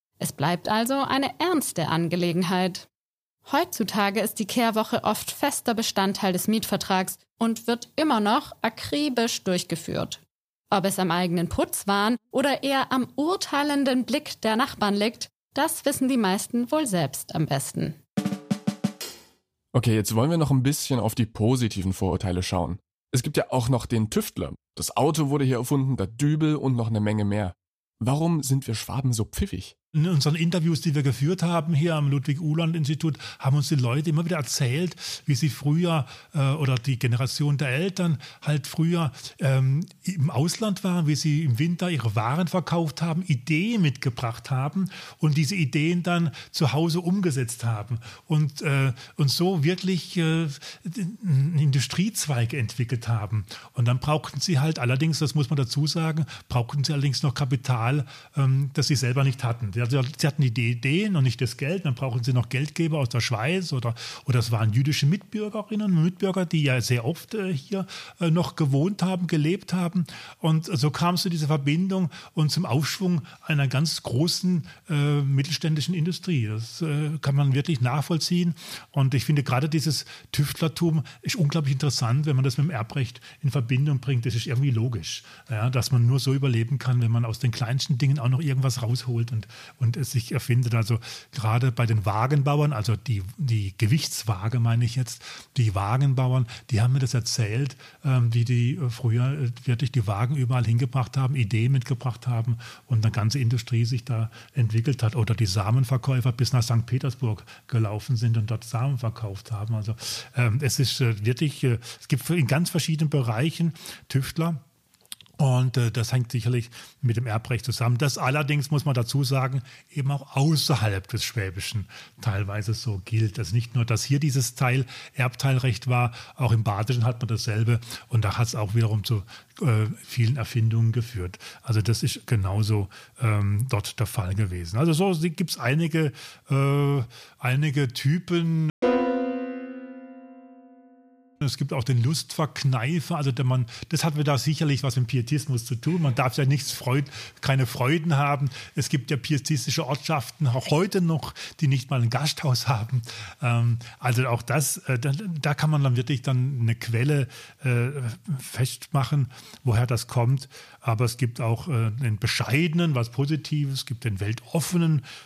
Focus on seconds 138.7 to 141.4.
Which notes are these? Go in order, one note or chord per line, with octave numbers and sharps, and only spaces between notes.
B3 C4 F4 B4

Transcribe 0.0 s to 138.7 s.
Es bleibt also eine ernste Angelegenheit. Heutzutage ist die Kehrwoche oft fester Bestandteil des Mietvertrags und wird immer noch akribisch durchgeführt. Ob es am eigenen Putzwahn oder eher am urteilenden Blick der Nachbarn liegt, das wissen die meisten wohl selbst am besten. Okay, jetzt wollen wir noch ein bisschen auf die positiven Vorurteile schauen. Es gibt ja auch noch den Tüftler. Das Auto wurde hier erfunden, der Dübel und noch eine Menge mehr. Warum sind wir Schwaben so pfiffig? In unseren Interviews, die wir geführt haben hier am Ludwig-Uhland-Institut, haben uns die Leute immer wieder erzählt, wie sie früher äh, oder die Generation der Eltern halt früher ähm, im Ausland waren, wie sie im Winter ihre Waren verkauft haben, Ideen mitgebracht haben und diese Ideen dann zu Hause umgesetzt haben und, äh, und so wirklich äh, einen Industriezweig entwickelt haben. Und dann brauchten sie halt allerdings, das muss man dazu sagen, brauchten sie allerdings noch Kapital, ähm, das sie selber nicht hatten. Der also sie hatten die Ideen und nicht das Geld, dann brauchen sie noch Geldgeber aus der Schweiz oder, oder es waren jüdische Mitbürgerinnen und Mitbürger, die ja sehr oft äh, hier äh, noch gewohnt haben, gelebt haben. Und so kam es zu dieser Verbindung und zum Aufschwung einer ganz großen äh, mittelständischen Industrie. Das äh, kann man wirklich nachvollziehen. Und ich finde gerade dieses Tüftlertum ist unglaublich interessant, wenn man das mit dem Erbrecht in Verbindung bringt. Das ist irgendwie logisch, ja, dass man nur so überleben kann, wenn man aus den kleinsten Dingen auch noch irgendwas rausholt und, und es sich erfindet. Also gerade bei den Wagenbauern, also die, die Gewichtswaage meine ich jetzt, die Wagenbauern, die haben mir das erzählt, ähm, wie die äh, früher äh, wirklich die Wagen überall hingebracht haben, Ideen mitgebracht haben und eine ganze Industrie sich da entwickelt hat. Oder die Samenverkäufer bis nach St. Petersburg gelaufen sind und dort Samen verkauft haben. Also ähm, es ist äh, wirklich, es gibt in ganz verschiedenen Bereichen Tüftler, und äh, das hängt sicherlich mit dem Erbrecht zusammen. Das allerdings, muss man dazu sagen, eben auch außerhalb des Schwäbischen teilweise so gilt. Also nicht nur, dass hier dieses Teil Erbteilrecht war, auch im Badischen hat man dasselbe. Und da hat es auch wiederum zu äh, vielen Erfindungen geführt. Also das ist genauso ähm, dort der Fall gewesen. Also so gibt es einige, äh, einige Typen.